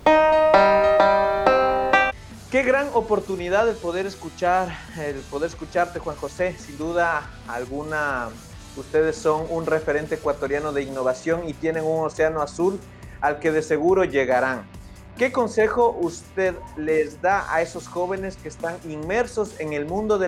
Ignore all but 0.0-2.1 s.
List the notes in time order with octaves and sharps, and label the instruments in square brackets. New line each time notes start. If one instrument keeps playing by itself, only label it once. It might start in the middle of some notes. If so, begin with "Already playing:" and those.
[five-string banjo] D#4 [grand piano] D#5
[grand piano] D#5
[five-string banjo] G3 [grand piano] D#5
[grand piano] D#5
[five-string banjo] G3 [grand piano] D5
[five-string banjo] C4
G4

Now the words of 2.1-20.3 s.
qué gran oportunidad el poder escuchar, el poder escucharte, Juan José. Sin duda alguna, ustedes son un referente ecuatoriano de innovación y tienen un océano azul al que de seguro llegarán. ¿Qué consejo usted les da a esos jóvenes que están inmersos en el mundo de